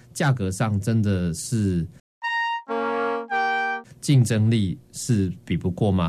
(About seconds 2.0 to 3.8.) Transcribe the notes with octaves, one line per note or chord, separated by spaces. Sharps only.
A#5
A#3 C#4
A#3 G4 G5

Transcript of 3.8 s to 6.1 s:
竞争力是比不过吗？